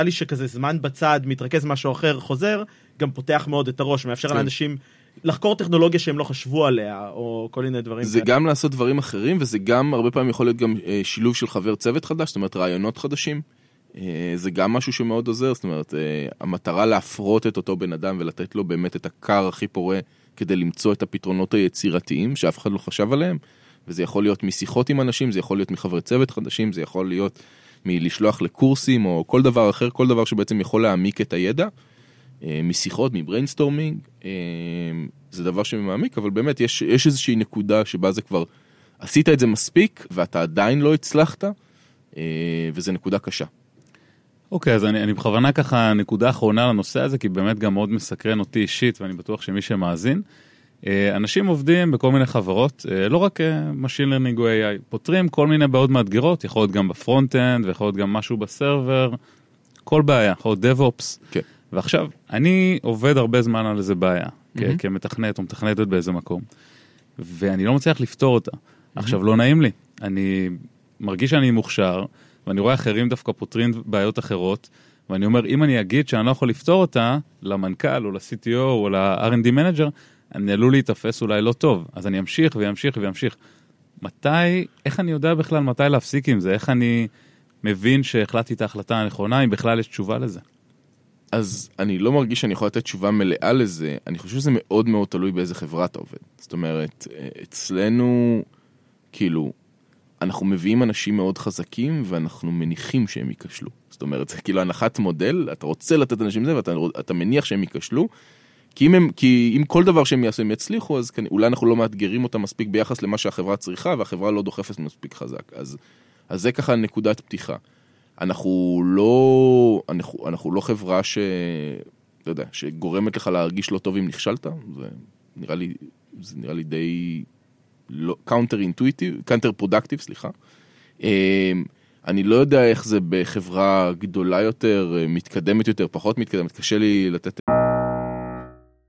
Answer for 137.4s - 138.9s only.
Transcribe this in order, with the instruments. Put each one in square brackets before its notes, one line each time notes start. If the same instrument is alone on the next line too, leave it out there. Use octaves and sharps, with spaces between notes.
[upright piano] B1